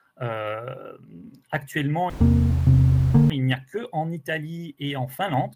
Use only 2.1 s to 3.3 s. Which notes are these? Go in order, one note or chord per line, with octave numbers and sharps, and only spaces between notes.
E2 C3 A#3
E2 C3
D3 A#3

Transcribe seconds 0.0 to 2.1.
Euh, actuellement,